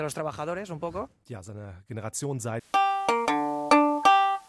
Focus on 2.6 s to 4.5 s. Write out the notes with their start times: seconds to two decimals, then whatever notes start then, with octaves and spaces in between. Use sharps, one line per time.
2.74 G4
3.09 A#3
3.28 D3
3.71 D4
4.05 G4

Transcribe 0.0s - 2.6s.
de los trabajadores, un poco. Ja, seine Generation sei